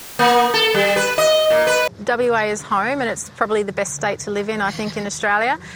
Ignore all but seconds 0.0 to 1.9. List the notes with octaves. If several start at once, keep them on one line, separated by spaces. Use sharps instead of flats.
A#3
A4
G3
B4
D#5
A#2
B4